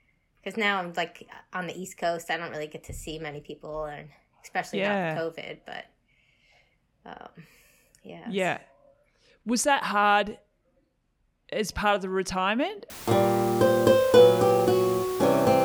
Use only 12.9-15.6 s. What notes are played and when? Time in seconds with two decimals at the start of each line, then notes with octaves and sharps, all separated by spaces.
13.07 A#2 G3
13.61 C5
13.87 C5
14.14 A#2 F#3 B4
14.41 G4
14.67 F#4
15.20 C3 E3 G3 C#4
15.47 C4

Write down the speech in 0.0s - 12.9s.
Because now I'm like on the East Coast, I don't really get to see many people, and especially Yeah. not COVID. But um, yeah, Yeah. Was that hard as part of the retirement?